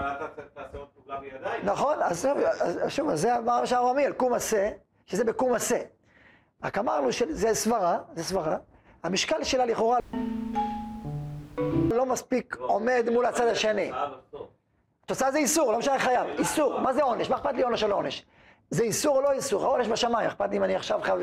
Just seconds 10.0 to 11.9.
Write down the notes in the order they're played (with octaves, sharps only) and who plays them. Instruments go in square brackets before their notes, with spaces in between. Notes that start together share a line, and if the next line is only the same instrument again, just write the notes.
[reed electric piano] A3 [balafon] B3
[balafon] A4 G#5
[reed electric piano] D3
[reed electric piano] D3 B4 [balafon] D4
[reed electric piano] D#2 C3 D#3 [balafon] E4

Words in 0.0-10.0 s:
אתה תעשה עוד פעולה בידיים. נכון, אז שוב, זה מה שאמר עמיאל, קום עשה, שזה בקום עשה. רק אמרנו שזה סברה, זה סברה, המשקל שלה לכאורה